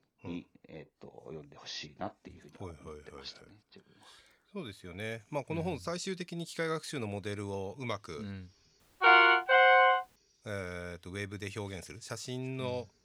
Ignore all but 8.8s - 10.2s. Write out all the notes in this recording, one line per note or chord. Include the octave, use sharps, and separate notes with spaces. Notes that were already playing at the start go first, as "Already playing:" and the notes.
F4 F#4 A#4 F#5
C5 F#5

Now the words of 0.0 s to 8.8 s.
に、えっ、と、読んでほしいなっていうふうに思はいはいはいはいってましたね、自分は。そうですよね。まあこの本最終的に機械学習のモデルをうまく、うん。